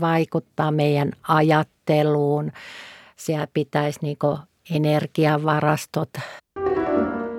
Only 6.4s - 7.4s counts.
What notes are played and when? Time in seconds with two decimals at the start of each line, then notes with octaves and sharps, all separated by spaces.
6.56 G4
6.66 F#4
6.76 E4
6.86 D4
6.96 A#3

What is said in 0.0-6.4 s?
vaikuttaa, meidän ajatteluun. Siellä pitäisi niin energiavarastot